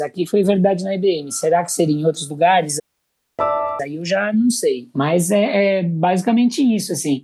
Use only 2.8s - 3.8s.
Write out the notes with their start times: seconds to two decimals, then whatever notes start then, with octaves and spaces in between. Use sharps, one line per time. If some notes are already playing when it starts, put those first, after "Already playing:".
3.39 D5 E5 A5 D6 E6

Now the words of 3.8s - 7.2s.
Aí eu já não sei. Mas é, é basicamente isso, assim.